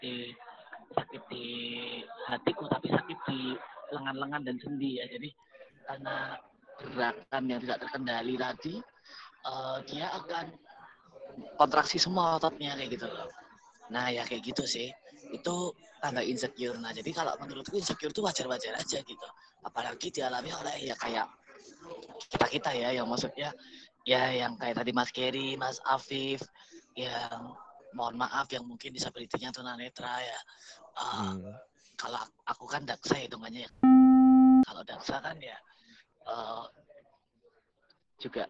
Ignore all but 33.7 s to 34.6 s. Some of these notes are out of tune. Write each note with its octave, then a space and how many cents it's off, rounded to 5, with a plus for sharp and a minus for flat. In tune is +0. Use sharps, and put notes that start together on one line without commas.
C4 -10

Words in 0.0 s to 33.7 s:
di sakit di hatiku tapi sakit di lengan-lengan dan sendi ya jadi karena gerakan yang tidak terkendali tadi uh, dia akan kontraksi semua ototnya kayak gitu loh. Nah ya kayak gitu sih. Itu tanda insecure. Nah jadi kalau menurutku insecure itu wajar-wajar aja gitu. Apalagi dialami oleh ya kayak kita kita ya yang maksudnya ya yang kayak tadi Mas Kerry, Mas Afif, yang mohon maaf yang mungkin disabilitasnya tunanetra ya. Uh, hmm. Kalau aku kan daksa hitungannya ya.